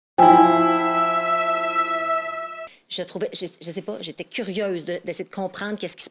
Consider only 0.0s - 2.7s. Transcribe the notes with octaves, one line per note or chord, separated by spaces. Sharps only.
F3 E4 E5 G5 G#5